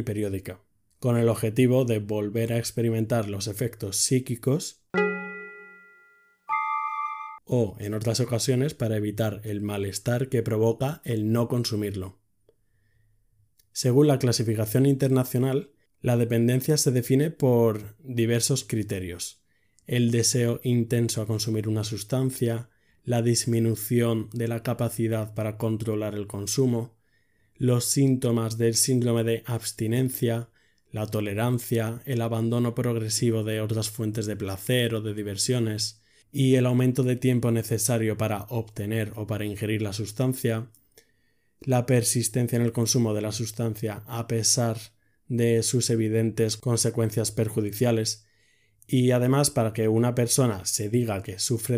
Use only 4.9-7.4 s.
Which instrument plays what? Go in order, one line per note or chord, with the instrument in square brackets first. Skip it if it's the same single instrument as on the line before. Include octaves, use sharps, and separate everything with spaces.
[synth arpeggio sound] F#3 G#4 [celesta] F6 B6 D#7
[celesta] A5 D#6 C7 [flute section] D6